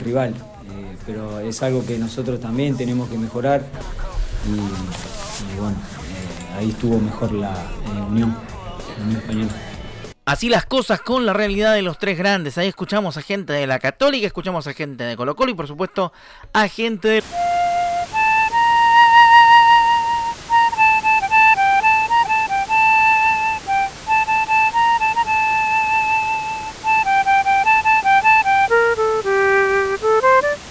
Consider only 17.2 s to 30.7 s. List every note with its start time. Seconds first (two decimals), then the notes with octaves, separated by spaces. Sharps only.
17.32 F5
18.13 A5
18.51 A#5
20.51 A#5
20.72 A#5
20.77 A5
21.03 A5
21.21 G5
21.30 A5
21.56 G5
21.82 A5
22.09 A#5
22.25 G5
22.28 A5
22.49 G5
22.68 A5
23.67 G5
24.08 A5
24.27 A5
24.48 A5
24.73 A#5
25.00 A5
25.15 A#5
25.26 A5
26.84 A5
27.05 G5
27.25 G5
27.45 G5
27.65 A5
27.84 A5
28.04 G5
28.23 A5
28.44 G5
28.70 A#4
28.97 A4
29.24 G4
30.02 A4
30.22 C5
30.42 D5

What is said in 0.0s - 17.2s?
rival. pero es algo que nosotros también tenemos que mejorar y, bueno, eh, ahí estuvo mejor la eh, unión, la unión española. Así las cosas con la realidad de los tres grandes. Ahí escuchamos a gente de la Católica, escuchamos a gente de Colo Colo y por supuesto a gente de